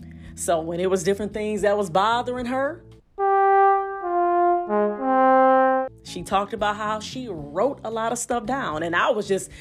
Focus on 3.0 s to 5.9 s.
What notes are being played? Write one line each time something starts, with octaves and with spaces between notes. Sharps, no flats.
G4
F4
G#3
C4